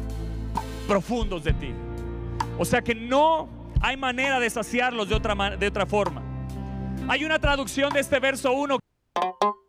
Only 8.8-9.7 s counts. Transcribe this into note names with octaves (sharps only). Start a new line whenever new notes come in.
F3
F#3
G#3